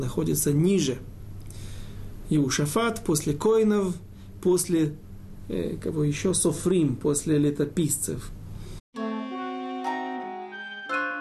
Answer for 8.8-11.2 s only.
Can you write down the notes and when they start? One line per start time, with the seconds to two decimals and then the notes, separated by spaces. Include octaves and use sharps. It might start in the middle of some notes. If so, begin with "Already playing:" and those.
8.96 A3 C4 C#5
9.31 F#4
9.84 D#4 E5 G5 A#5
10.22 G#3
10.52 G6
10.89 D4 F4 C5 C#5 E6 F#6 D#7